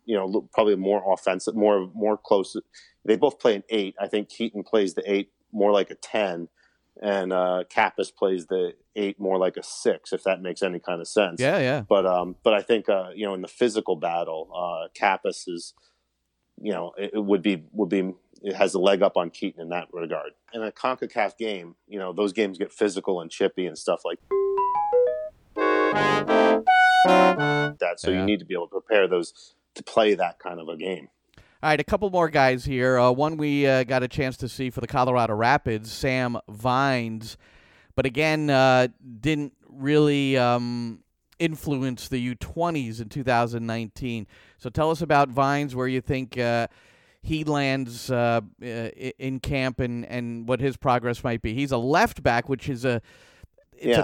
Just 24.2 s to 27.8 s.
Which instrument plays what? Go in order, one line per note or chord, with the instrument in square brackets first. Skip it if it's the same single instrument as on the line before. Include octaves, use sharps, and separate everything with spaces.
[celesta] G4
B5
G#5
B4
D#5
[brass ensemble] D#4 F#4 G#4 A#4 C5 C#5
G1 D#2 D3 G#3
A3 A#3 C4 D#4 E4 G4
F#5
F#3 C4 D4 E4 F4
D3 A3 F#5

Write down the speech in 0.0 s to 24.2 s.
you know, probably more offensive, more more close. They both play an eight. I think Keaton plays the eight more like a ten, and uh, Cappis plays the eight more like a six, if that makes any kind of sense. Yeah, yeah. But um, but I think uh, you know, in the physical battle, uh, Cappis is, you know, it, it would be would be it has a leg up on Keaton in that regard. In a CONCACAF game, you know, those games get physical and chippy and stuff like